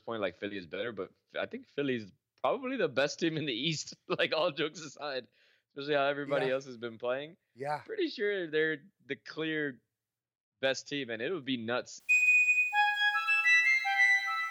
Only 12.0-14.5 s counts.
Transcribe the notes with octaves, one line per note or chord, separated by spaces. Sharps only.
D#7
D#7
G#5
G#6
E6
E7
B6
C7
G5
B6
E6